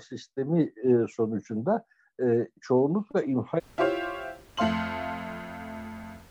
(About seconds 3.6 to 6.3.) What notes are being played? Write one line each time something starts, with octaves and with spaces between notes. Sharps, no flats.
E4 F4 G4 C5 C#5 F5
F2 A3 F5 C6 F#7